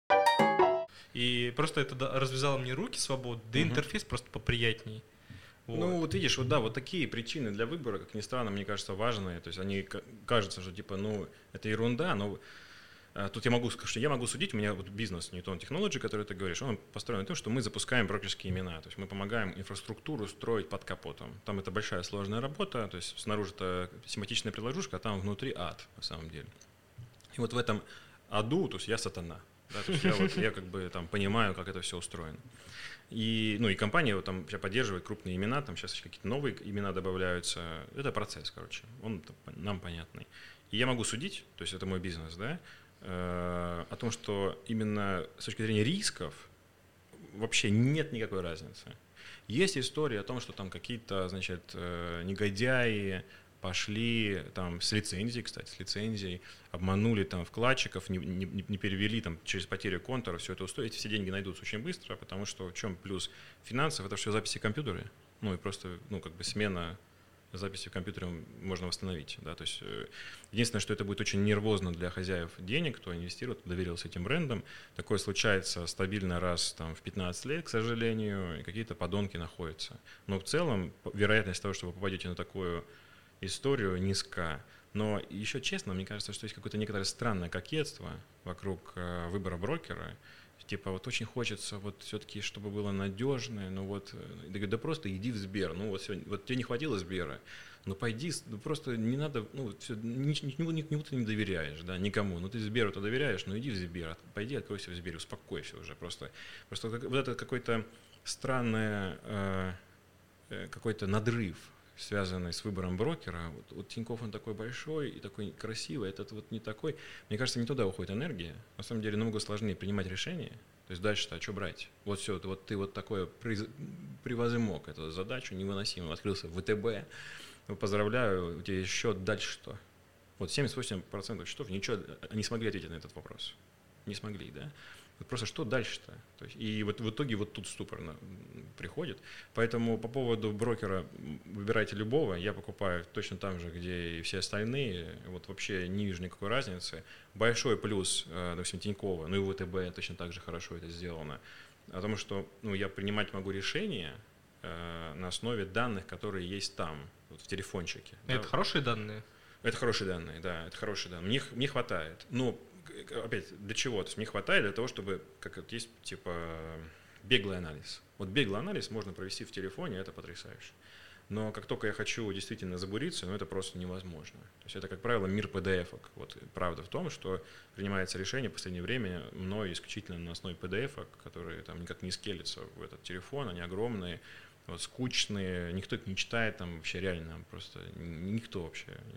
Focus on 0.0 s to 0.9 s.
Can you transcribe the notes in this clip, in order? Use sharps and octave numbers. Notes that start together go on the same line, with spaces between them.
B4 D5 G5 B5
A#5
E3 A3 G4 G#4 C#5
F#4 E5 A#5 B5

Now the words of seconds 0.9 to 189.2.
И просто это развязало мне руки свободу, да угу. интерфейс просто поприятней. Вот. Ну, вот видишь, вот да, вот такие причины для выбора, как ни странно, мне кажется, важные. То есть они кажутся, что типа, ну, это ерунда, но а, тут я могу сказать, что я могу судить, у меня вот бизнес Newton Technology, который ты говоришь, он построен на том, что мы запускаем брокерские имена, то есть мы помогаем инфраструктуру строить под капотом. Там это большая сложная работа, то есть снаружи это симпатичная приложушка, а там внутри ад на самом деле. И вот в этом аду, то есть я сатана, да, то есть я, вот, я как бы там понимаю, как это все устроено. И, ну, и компания вот, там поддерживает крупные имена, там сейчас какие-то новые имена добавляются. Это процесс, короче, он нам понятный. И я могу судить, то есть это мой бизнес, да, Э, о том, что именно с точки зрения рисков вообще нет никакой разницы. Есть история о том, что там какие-то, значит, э, негодяи пошли там с лицензией, кстати, с лицензией, обманули там вкладчиков, не, не, не перевели там через потерю контура, все это устроить, эти все деньги найдутся очень быстро, потому что в чем плюс финансов, это все записи компьютеры, ну и просто, ну как бы смена записи в компьютере можно восстановить. Да? То есть, э, единственное, что это будет очень нервозно для хозяев денег, кто инвестирует, доверился этим брендам. Такое случается стабильно раз там, в 15 лет, к сожалению, и какие-то подонки находятся. Но в целом вероятность того, что вы попадете на такую историю низка. Но еще честно, мне кажется, что есть какое-то некоторое странное кокетство вокруг э, выбора брокера. Типа вот очень хочется вот все-таки, чтобы было надежное, ну вот, я говорю, да просто иди в Сбер, ну вот, сегодня, вот тебе не хватило Сбера, ну пойди, ну просто не надо, ну все, никому, никому ты не доверяешь, да, никому, ну ты Сберу-то доверяешь, ну иди в Сбер, пойди откройся в Сбере, успокойся уже просто, просто вот это какой-то странный э, э, какой-то надрыв связанный с выбором брокера. Вот, вот Тинькофф он такой большой и такой красивый, этот вот не такой. Мне кажется, не туда уходит энергия. На самом деле намного сложнее принимать решения. То есть дальше-то, а что брать? Вот все, ты, вот ты вот такое превозмог эту задачу невыносимо. Открылся в ВТБ. Ну, поздравляю, у тебя есть счет, дальше что? Вот 78% счетов ничего, они смогли ответить на этот вопрос. Не смогли, да? Вот просто что дальше-то? То есть, и вот в итоге вот тут ступор на, приходит. Поэтому по поводу брокера выбирайте любого. Я покупаю точно там же, где и все остальные. Вот вообще не вижу никакой разницы. Большой плюс, э, допустим, Тинькова, ну и ВТБ точно так же хорошо это сделано. О том, что ну, я принимать могу решения э, на основе данных, которые есть там, вот в телефончике. Это да. хорошие данные? Это хорошие данные, да, это хорошие данные. Мне, мне хватает. Но опять, для чего? То есть мне хватает для того, чтобы, как вот есть, типа, беглый анализ. Вот беглый анализ можно провести в телефоне, это потрясающе. Но как только я хочу действительно забуриться, ну это просто невозможно. То есть это, как правило, мир PDF. -ок. Вот правда в том, что принимается решение в последнее время мной исключительно на основе PDF, которые там никак не скелятся в этот телефон, они огромные, вот, скучные, никто их не читает, там вообще реально просто никто вообще